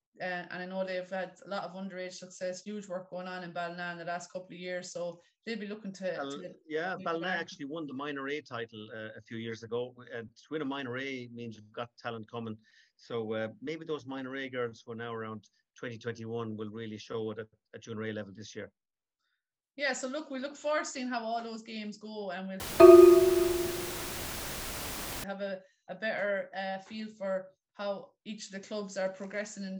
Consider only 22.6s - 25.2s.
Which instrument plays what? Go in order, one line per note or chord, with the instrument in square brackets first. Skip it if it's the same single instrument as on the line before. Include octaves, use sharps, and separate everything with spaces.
[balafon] F4 F#4 E5